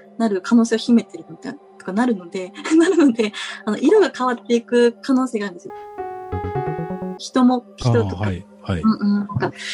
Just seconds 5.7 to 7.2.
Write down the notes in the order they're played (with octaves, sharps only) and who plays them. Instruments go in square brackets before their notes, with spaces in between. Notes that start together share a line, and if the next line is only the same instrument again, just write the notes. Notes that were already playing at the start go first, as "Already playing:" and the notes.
Already playing: [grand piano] G#4
F#4
[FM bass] F#2 [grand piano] G#4
[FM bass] F#2 [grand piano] G#4
[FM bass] C#3 [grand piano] F#4
[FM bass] D#3 [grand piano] F#4
[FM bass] E3
F#3
F#3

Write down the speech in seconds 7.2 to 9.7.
人も、人とか。はい、はい。うんうん。なんか、